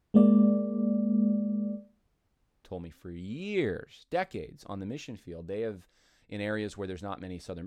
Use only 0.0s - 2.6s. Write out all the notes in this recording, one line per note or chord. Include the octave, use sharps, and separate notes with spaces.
G#3 A#3 D5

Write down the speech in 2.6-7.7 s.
told me for years, decades on the mission field, they have in areas where there's not many Southern